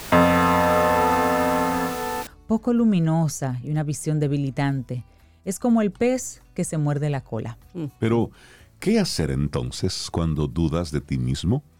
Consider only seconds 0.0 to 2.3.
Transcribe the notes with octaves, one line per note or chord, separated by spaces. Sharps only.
F2 B3 A4 A5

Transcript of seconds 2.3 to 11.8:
poco luminosa y una visión debilitante. Es como el pez que se muerde la cola. Pero, ¿qué hacer entonces cuando dudas de ti mismo?